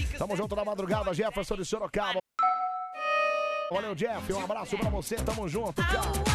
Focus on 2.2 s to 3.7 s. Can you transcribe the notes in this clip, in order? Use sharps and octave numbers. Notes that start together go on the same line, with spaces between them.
F#5 E6
D5 D#5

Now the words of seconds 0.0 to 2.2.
Tamo junto na madrugada, Jefferson de Sorocaba.